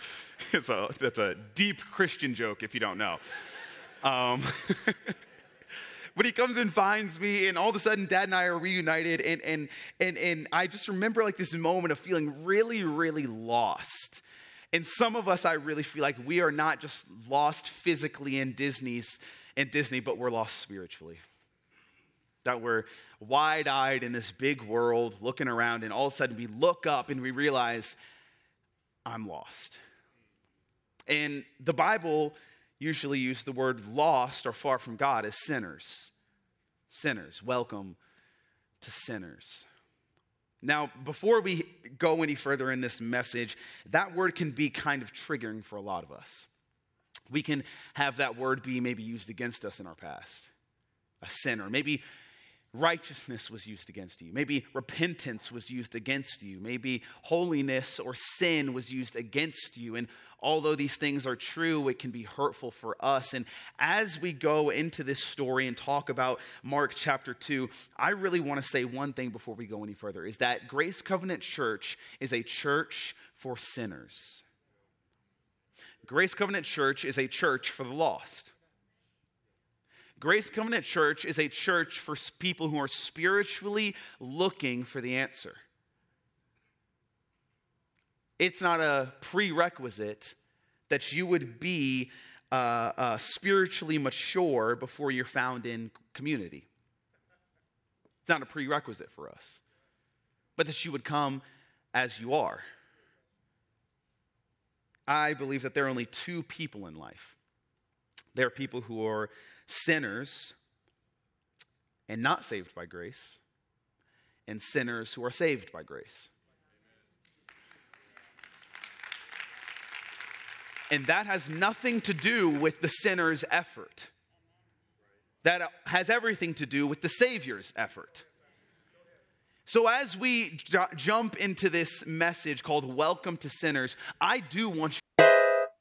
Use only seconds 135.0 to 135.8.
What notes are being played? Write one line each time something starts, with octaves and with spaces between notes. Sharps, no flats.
G#4 B4 C5 D#5 E5